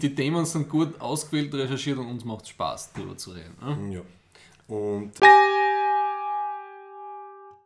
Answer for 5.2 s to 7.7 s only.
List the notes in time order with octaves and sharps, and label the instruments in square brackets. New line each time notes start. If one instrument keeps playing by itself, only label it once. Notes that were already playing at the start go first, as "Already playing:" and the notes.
[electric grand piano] G4 G#5 A#6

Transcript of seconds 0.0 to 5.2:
die Themen sind gut ausgewählt, recherchiert und uns macht es Spaß, darüber zu reden. Ne? Ja. Und